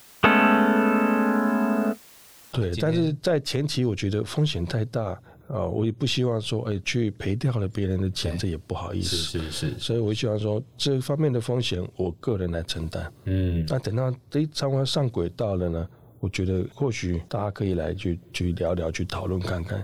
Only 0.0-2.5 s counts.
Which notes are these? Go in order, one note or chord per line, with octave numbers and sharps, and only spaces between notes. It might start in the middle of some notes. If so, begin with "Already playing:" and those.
G#3 A3 B3 C#4 A4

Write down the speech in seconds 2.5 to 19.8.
对，但是在前期，我觉得风险太大啊、我也不希望说，哎，去赔掉了别人的钱，这也不好意思。是是是，所以我希望说，这方面的风险我个人来承担。嗯，那等到这一仓完上轨道了呢，我觉得或许大家可以来去去聊聊，去讨论看看。